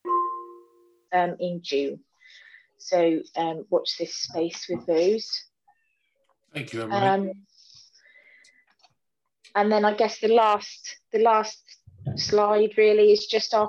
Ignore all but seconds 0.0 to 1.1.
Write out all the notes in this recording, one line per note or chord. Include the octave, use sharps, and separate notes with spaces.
F4 G4 A#4 C6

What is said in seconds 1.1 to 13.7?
um, in June. So um, watch this space with those. Thank you, Emily. Um, and then I guess the last the last slide really is just our